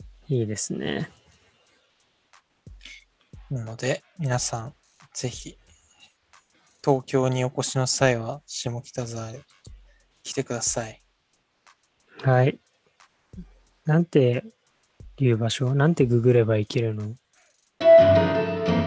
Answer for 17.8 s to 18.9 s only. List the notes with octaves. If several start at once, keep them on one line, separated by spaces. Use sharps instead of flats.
E4 F#4 C#5 E5
E2 G2 A#2 C#3 G#3 D4
D3 F3 D#4 E4 G#4 A#4
A4
F2 E3 G#3 A#3 D#4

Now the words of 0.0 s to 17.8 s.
いいですね。なので、皆さん、ぜひ、東京にお越しの際は、下北沢へ来てください。はい。なんていう場所なんてググればいけるの？